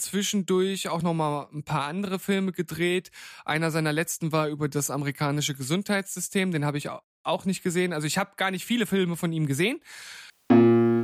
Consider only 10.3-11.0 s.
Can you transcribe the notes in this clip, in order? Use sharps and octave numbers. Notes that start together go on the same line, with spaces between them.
A#2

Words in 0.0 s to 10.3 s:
zwischendurch auch noch mal ein paar andere Filme gedreht. Einer seiner letzten war über das amerikanische Gesundheitssystem. Den habe ich auch nicht gesehen. Also ich habe gar nicht viele Filme von ihm gesehen.